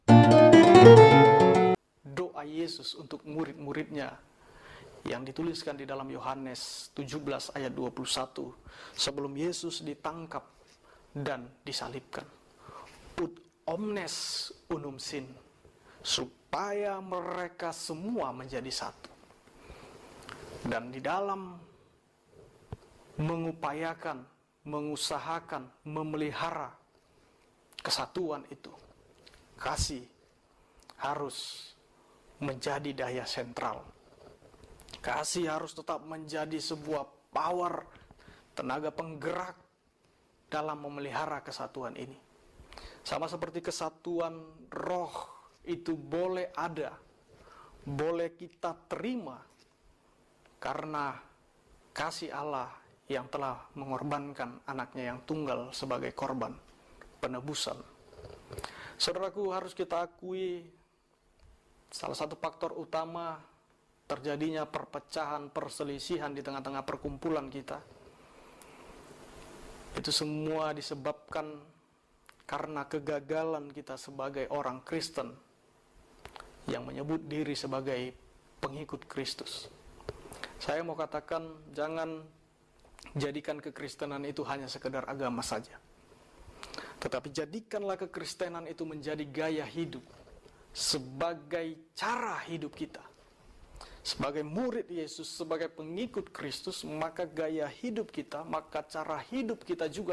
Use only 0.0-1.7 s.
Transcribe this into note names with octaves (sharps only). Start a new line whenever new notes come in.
A#2 D4
A#2
D#4
A#2
G3 E4
F4
G3
F#4
A#2 A#4
C#3 A4
C#3
C#3
F#3
F#3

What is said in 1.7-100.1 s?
doa Yesus untuk murid-muridnya yang dituliskan di dalam Yohanes 17 ayat 21 sebelum Yesus ditangkap dan disalibkan. Ut omnes unum sin supaya mereka semua menjadi satu. Dan di dalam mengupayakan, mengusahakan, memelihara kesatuan itu. Kasih harus menjadi daya sentral. Kasih harus tetap menjadi sebuah power, tenaga penggerak dalam memelihara kesatuan ini. Sama seperti kesatuan roh itu boleh ada, boleh kita terima karena kasih Allah yang telah mengorbankan anaknya yang tunggal sebagai korban penebusan. Saudaraku harus kita akui salah satu faktor utama terjadinya perpecahan, perselisihan di tengah-tengah perkumpulan kita. Itu semua disebabkan karena kegagalan kita sebagai orang Kristen yang menyebut diri sebagai pengikut Kristus. Saya mau katakan jangan jadikan kekristenan itu hanya sekedar agama saja. Tetapi jadikanlah kekristenan itu menjadi gaya hidup sebagai cara hidup kita. Sebagai murid Yesus, sebagai pengikut Kristus, maka gaya hidup kita, maka cara hidup kita juga